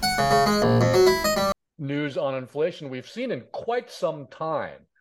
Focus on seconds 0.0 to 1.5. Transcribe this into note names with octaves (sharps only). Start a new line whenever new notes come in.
F#5
C#3
C#3
G#3
A#1
F2
F#3
E4
D#5
G3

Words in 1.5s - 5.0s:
news on inflation we've seen in quite some time.